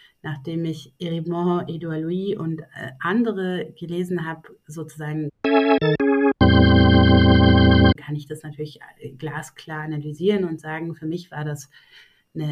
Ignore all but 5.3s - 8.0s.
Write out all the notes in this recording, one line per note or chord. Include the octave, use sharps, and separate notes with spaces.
C#4 A4 E5 G#5
D#3 A4 A6
C#4 G#4
E2 A2 G3 C4 C6 G6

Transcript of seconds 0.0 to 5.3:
nachdem ich Erimont, Edouard Louis und äh, andere gelesen habe, sozusagen